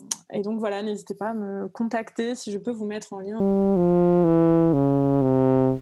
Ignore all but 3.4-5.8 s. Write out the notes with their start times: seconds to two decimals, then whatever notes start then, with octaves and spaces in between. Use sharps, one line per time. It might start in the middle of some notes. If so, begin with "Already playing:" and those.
Already playing: G3
3.76 F3
4.24 E3
4.73 C#3
5.22 C3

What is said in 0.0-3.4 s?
et donc voilà, n'hésitez pas à me contacter si je peux vous mettre en lien